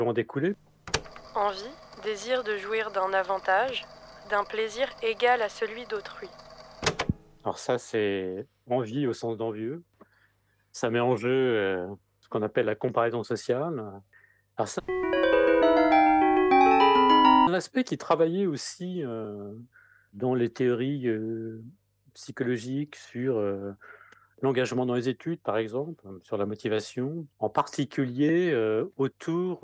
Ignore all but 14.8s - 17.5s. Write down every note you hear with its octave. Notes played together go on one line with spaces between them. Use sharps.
F#4
E4
C#5
E4
C5
G#4 B4
E4 B4
D#4 E5
D#4 F5
D#4 G5
D#4
F#4
F#4
C#4 G5
G#5
A4
A5
G#4 B5
C4 B5
D#4 B5
C4 A#5